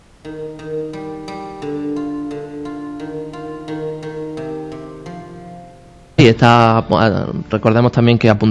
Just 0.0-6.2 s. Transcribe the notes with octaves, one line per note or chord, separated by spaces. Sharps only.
D#3
D#3
G3
G3
D3
F4
D3
F4
D#3
F4
D#3
D#3
C3
C3
F3